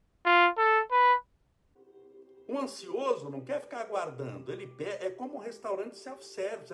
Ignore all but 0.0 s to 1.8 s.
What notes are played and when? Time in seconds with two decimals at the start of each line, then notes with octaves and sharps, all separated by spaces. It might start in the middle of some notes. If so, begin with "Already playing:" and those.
0.25 F4
0.58 A4
0.91 B4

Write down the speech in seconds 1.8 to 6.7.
O ansioso não quer ficar aguardando. Ele é como um restaurante self-service.